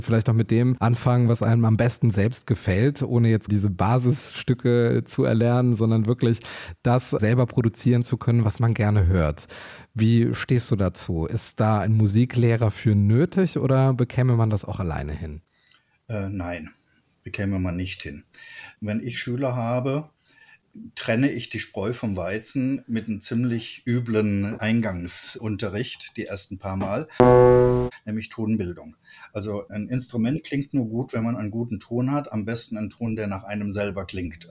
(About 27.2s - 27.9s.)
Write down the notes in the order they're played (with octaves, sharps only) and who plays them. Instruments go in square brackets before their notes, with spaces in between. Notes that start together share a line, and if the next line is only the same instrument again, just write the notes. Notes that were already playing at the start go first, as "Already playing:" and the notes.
Already playing: [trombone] B2